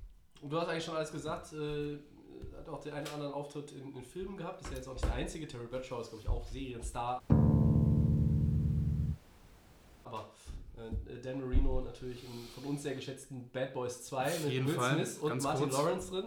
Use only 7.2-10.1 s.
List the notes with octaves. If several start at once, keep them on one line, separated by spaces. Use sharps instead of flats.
E1 A1 D2